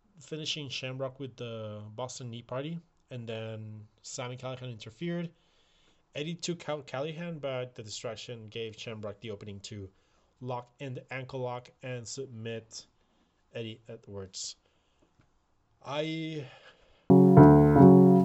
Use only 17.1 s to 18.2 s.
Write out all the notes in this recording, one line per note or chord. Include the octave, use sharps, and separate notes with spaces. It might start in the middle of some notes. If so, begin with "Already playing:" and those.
Already playing: C#3 F#3
D2
C#3 F#3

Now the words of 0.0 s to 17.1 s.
finishing Shamrock with the Boston Knee Party, and then Sami Callihan interfered Eddie took out Callihan, but the distraction gave Shamrock the opening to lock in the ankle lock and submit Eddie Edwards. I